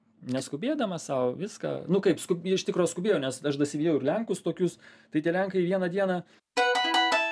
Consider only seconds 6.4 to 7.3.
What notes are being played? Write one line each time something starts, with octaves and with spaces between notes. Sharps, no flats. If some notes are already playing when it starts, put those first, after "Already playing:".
B4 F#5
F#5 B5
E4
F#5 B5
E4 E5 A5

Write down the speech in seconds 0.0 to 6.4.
neskubėdamas savo viską, nu kaip, skub, iš tikrųjų skubėjau, nes aš dasivėjau ir Lenkus tokius, tai tie Lenkai vieną dieną